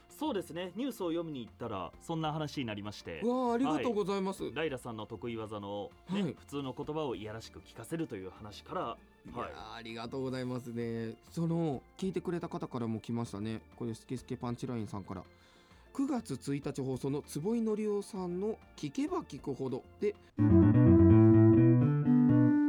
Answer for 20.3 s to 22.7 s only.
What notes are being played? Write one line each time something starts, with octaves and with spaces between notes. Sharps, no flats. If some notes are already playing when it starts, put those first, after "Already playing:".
A2 D4
F#2 E4
A2 D4
B2 D4
F#2 E4
F#2
A2
A2
A2
B2
D3 D4
D3 B3
B2 D4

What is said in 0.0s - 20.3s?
そうですね。ニュースを読みに行ったらそんな話になりまして。うわあありがとうございます、ライラさんの得意技の、ねはい。普通の言葉をいやらしく聞かせるという話からい。はいやーありがとうございますね。その聞いてくれた方からも来ましたね。これスケスケパンチラインさんから 9月1日放送の坪井のりおさんの「聞けば聞くほど」で